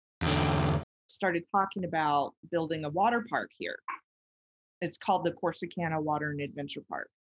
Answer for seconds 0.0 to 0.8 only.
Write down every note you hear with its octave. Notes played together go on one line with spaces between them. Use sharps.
E2 D3